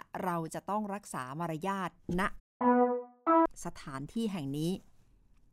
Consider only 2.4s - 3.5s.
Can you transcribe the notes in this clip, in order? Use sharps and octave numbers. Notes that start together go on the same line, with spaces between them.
B3
E4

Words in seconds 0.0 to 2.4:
เราจะต้องรักษามารยาทณ